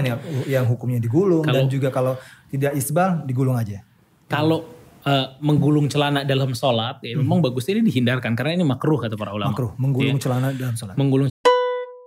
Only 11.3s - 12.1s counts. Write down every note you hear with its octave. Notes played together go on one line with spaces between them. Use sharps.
B4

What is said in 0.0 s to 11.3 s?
nih yang hukumnya digulung dan Kalau- juga kalau tidak isbal digulung aja. Kalau eh, menggulung celana dalam sholat, ya, memang bagusnya ini dihindarkan karena ini makruh kata para ulama. Makruh, menggulung Ya. celana dalam sholat. Menggulung